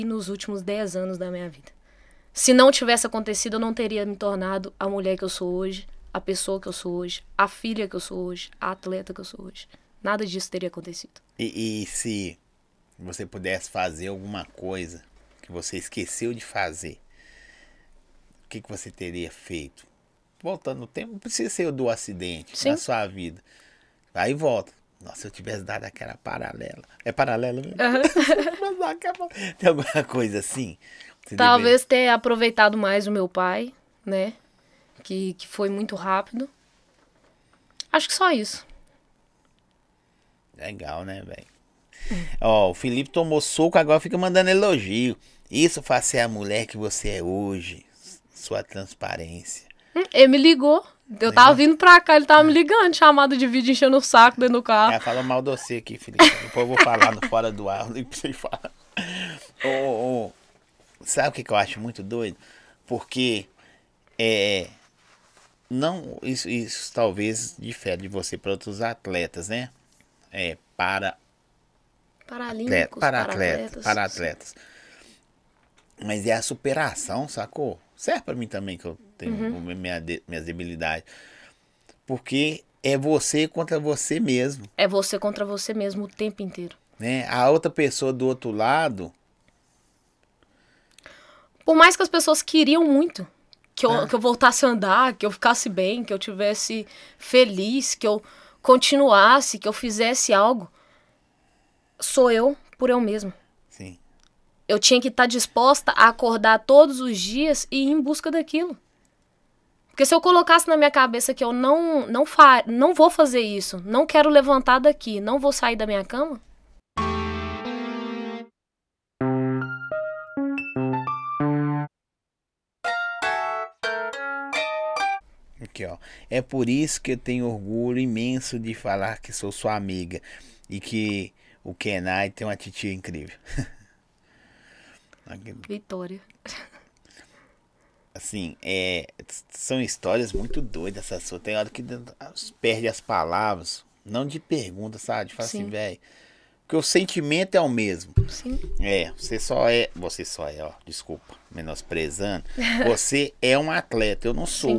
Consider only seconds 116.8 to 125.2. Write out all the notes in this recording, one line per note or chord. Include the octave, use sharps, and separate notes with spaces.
E2 G#2 A3 G4 A4 C#6
A#3 B3
C3
F6
D#5
C#4
E7
C3
A5
D6
D3
F5 G#5 A#5
F#4 A4 E5 G#5
A3 A#4 G6
C#4
D#5 F5 A5 D6
G4 D6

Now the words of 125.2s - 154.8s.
aqui ó. É por isso que eu tenho orgulho imenso de falar que sou sua amiga e que o Kenai tem uma titia incrível. Vitória. Assim, é, são histórias muito doidas essa sua. Tem hora que perde as palavras, não de pergunta, sabe? De falar assim, Sim. velho. Porque o sentimento é o mesmo. Sim. É, você só é. Você só é, ó, desculpa, menosprezando. Você é um atleta, eu não sou.